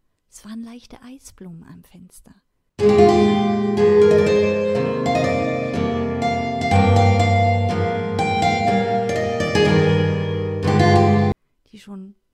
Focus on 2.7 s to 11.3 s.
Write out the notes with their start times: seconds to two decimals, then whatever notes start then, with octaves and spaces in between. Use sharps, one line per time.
2.79 A#2 G#3 G#4
2.89 G4
2.98 F4
3.09 G4
3.77 G2 F3 G#3 G#4
4.01 A#4
4.11 D#5
4.18 D5
4.26 C5
4.75 C3 D#3 A#3
5.06 F5
5.15 D#5
5.24 D5
5.73 F2 C3 G3 A#3
6.22 F5
6.61 F5
6.71 G2 F3 A#3 G5
6.96 F5
7.19 F5
7.69 G#2 F3 A#3
8.19 G5
8.42 F5
8.67 A#2 G3 A#3
9.09 D5
9.16 D#5
9.40 D5
9.55 G#4
9.65 G2 D#3 G3 A#4
10.63 G2 D3 F3 G#3 G4
10.79 F4
10.96 G4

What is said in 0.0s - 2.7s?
es waren leichte Eisblumen am Fenster,